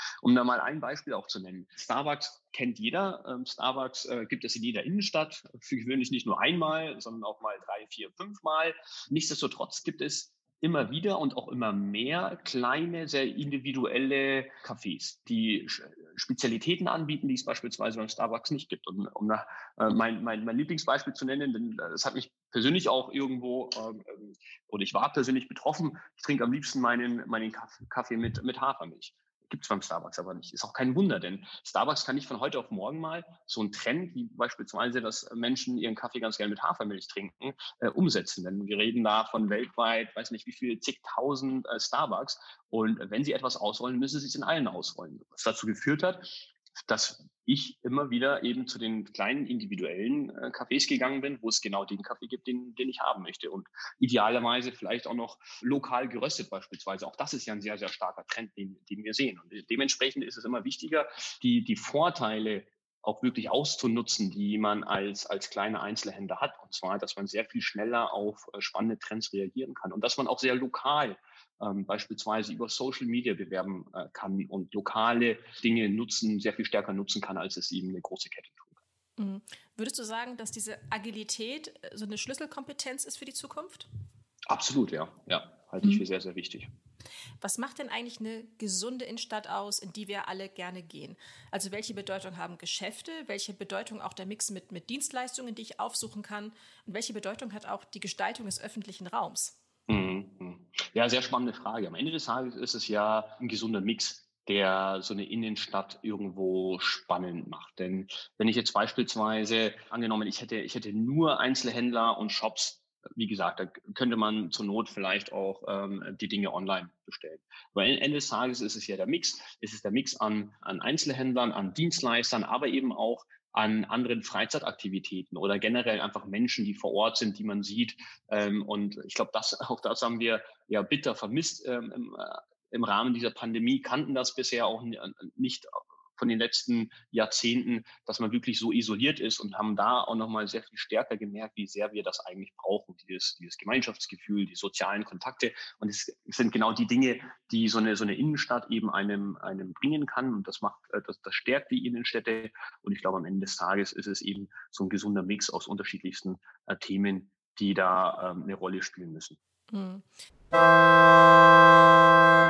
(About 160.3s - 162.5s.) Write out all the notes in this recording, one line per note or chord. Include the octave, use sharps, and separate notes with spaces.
E3 C5 E5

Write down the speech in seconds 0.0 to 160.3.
Um da mal ein Beispiel auch zu nennen. Starbucks kennt jeder. Ähm, Starbucks äh, gibt es in jeder Innenstadt. Für gewöhnlich nicht nur einmal, sondern auch mal drei, vier, fünf Mal. Nichtsdestotrotz gibt es immer wieder und auch immer mehr kleine, sehr individuelle Cafés, die Spezialitäten anbieten, die es beispielsweise beim Starbucks nicht gibt. Und um nach, äh, mein, mein, mein Lieblingsbeispiel zu nennen, denn es hat mich persönlich auch irgendwo, ähm, ähm, oder ich war persönlich betroffen, ich trinke am liebsten meinen, meinen Kaffee mit, mit Hafermilch. Gibt's beim Starbucks aber nicht. Ist auch kein Wunder, denn Starbucks kann nicht von heute auf morgen mal so einen Trend, wie beispielsweise, dass Menschen ihren Kaffee ganz gerne mit Hafermilch trinken, äh, umsetzen. Denn wir reden da von weltweit, weiß nicht wie viel, zigtausend äh, Starbucks. Und wenn sie etwas ausrollen, müssen sie es in allen ausrollen. Was dazu geführt hat, dass ich immer wieder eben zu den kleinen individuellen äh, Cafés gegangen bin, wo es genau den Kaffee gibt, den, den ich haben möchte. Und idealerweise vielleicht auch noch lokal geröstet beispielsweise. Auch das ist ja ein sehr, sehr starker Trend, den, den wir sehen. Und dementsprechend ist es immer wichtiger, die, die Vorteile auch wirklich auszunutzen, die man als, als kleiner Einzelhändler hat. Und zwar, dass man sehr viel schneller auf äh, spannende Trends reagieren kann und dass man auch sehr lokal ähm, beispielsweise über Social Media bewerben äh, kann und lokale Dinge nutzen, sehr viel stärker nutzen kann, als es eben eine große Kette tun kann. Mhm. Würdest du sagen, dass diese Agilität äh, so eine Schlüsselkompetenz ist für die Zukunft? Absolut, ja. Ja, halte mhm. ich für sehr, sehr wichtig. Was macht denn eigentlich eine gesunde Innenstadt aus, in die wir alle gerne gehen? Also welche Bedeutung haben Geschäfte, welche Bedeutung auch der Mix mit, mit Dienstleistungen, die ich aufsuchen kann und welche Bedeutung hat auch die Gestaltung des öffentlichen Raums? Mhm. Ja, sehr spannende Frage. Am Ende des Tages ist es ja ein gesunder Mix der so eine Innenstadt irgendwo spannend macht. Denn wenn ich jetzt beispielsweise angenommen, ich hätte, ich hätte nur Einzelhändler und Shops, wie gesagt, da könnte man zur Not vielleicht auch ähm, die Dinge online bestellen. Am Ende des Tages ist es ja der Mix. Es ist der Mix an, an Einzelhändlern, an Dienstleistern, aber eben auch an anderen Freizeitaktivitäten oder generell einfach Menschen, die vor Ort sind, die man sieht. Ähm, und ich glaube, das auch das haben wir ja bitter vermisst ähm, im, äh, im Rahmen dieser Pandemie, kannten das bisher auch nicht von den letzten Jahrzehnten, dass man wirklich so isoliert ist und haben da auch nochmal sehr viel stärker gemerkt, wie sehr wir das eigentlich brauchen, dieses, dieses Gemeinschaftsgefühl, die sozialen Kontakte. Und es sind genau die Dinge, die so eine, so eine Innenstadt eben einem, einem bringen kann. Und das macht, äh, das, das stärkt die Innenstädte. Und ich glaube, am Ende des Tages ist es eben so ein gesunder Mix aus unterschiedlichsten äh, Themen, die da ähm, eine Rolle spielen müssen. Mhm.